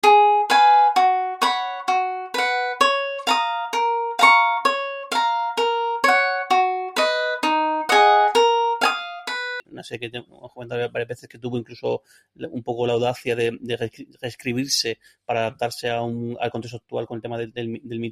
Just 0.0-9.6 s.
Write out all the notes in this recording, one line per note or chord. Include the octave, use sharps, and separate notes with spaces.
G#4
B4 F5 G#5
F#4
C#5 F#5 B5
F#4
B4 F#5
C#5
F5 A#5 D#6
A#4
F5 A#5 C#6
C#5
F5 A#5
A#4
C#5 F#5
F#4
B4 D#5
D#4
G#4 D#5 F#5
A#4
F5 G#5 D#6
B4